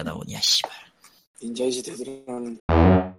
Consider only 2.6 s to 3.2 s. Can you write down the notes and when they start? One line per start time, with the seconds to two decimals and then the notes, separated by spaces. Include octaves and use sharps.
2.69 E2
2.84 F#2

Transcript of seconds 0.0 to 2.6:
나오냐 씨발 Ninja Is Dead라는